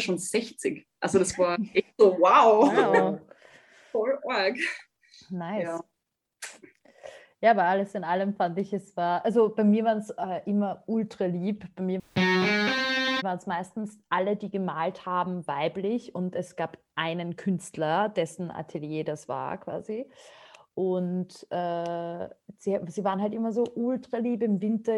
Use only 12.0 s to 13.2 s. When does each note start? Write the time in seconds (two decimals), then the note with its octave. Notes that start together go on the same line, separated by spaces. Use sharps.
12.17 F#3
12.42 G#3
12.67 C4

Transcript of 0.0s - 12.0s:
schon 60. Also das war echt so, wow. wow. Voll arg. Nice. Ja. Ja, aber alles in allem fand ich, es war, also bei mir waren es äh, immer ultra lieb. Bei mir